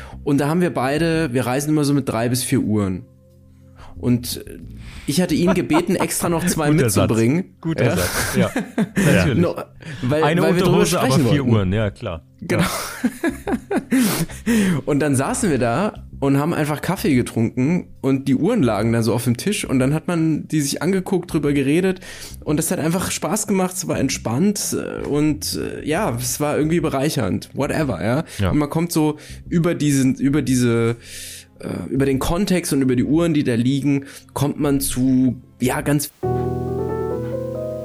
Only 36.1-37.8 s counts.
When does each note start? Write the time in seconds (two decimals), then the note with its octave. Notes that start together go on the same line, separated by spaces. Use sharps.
36.23 E2 B2 G3 F#4
36.45 F#4
36.67 G4
36.78 A4
36.89 A4
37.00 F#4
37.11 B2 A3 E4 B4
37.32 C5
37.55 D#5